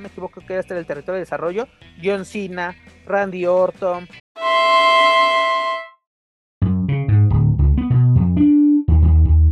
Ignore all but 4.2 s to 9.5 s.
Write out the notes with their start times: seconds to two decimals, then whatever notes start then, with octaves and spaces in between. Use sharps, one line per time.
4.40 E5 C6
6.62 F#2
6.88 C#3
7.08 G#2
7.30 D1
7.59 C#2
7.78 B3
7.90 B2
8.16 F2
8.37 D4
8.88 D#2
9.02 D#2
9.25 D#2